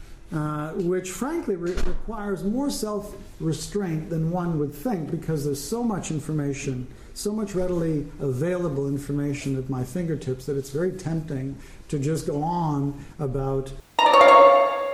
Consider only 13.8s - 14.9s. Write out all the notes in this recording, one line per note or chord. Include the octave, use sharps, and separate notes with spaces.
A#5
D5
C#5
F5
C#5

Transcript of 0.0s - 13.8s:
uh, which frankly re- requires more self restraint than one would think because there's so much information, so much readily available information at my fingertips that it's very tempting to just go on about